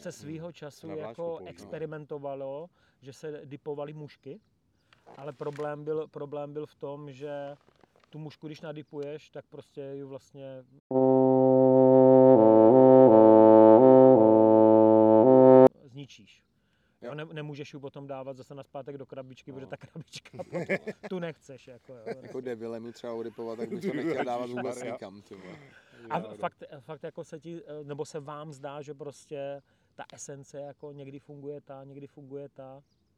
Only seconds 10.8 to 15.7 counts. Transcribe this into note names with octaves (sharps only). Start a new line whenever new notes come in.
C3
A2
C3
A2
C3
A2
C3